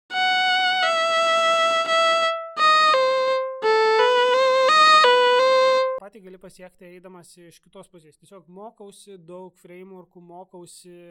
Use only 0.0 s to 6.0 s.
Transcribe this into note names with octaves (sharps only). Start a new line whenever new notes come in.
F#5
E5
E5
D#5
C5
A4
B4
C5
D#5
B4
C5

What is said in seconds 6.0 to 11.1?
patį gali pasiekti eidamas iš kitos pusės. Tiesiog mokausi daug frameworkų, mokausi